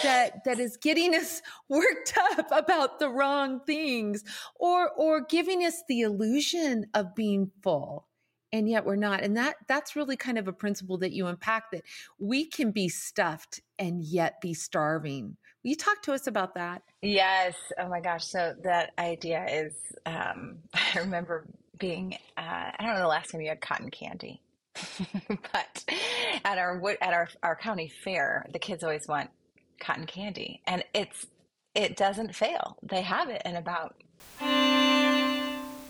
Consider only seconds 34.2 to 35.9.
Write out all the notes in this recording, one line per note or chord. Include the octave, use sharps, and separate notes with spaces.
C4 D4 A5